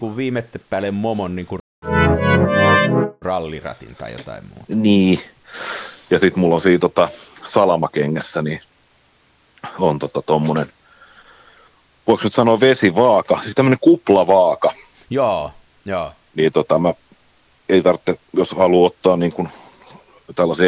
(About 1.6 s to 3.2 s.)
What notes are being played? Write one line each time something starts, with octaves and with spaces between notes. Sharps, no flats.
E2 C#3 E3 G#3 A4 B4
F#2 C#3 F3 G#3 B4 C#5
G2 D#3 G3 A#3 C5 D5
C3 E3 G#3